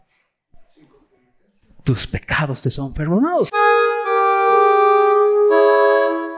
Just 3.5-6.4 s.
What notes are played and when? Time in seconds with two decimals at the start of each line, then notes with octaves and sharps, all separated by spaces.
3.53 G#4 A#4 G#5 D#6
4.05 G4 A#4 D6
4.51 G#4
5.50 E4 C#5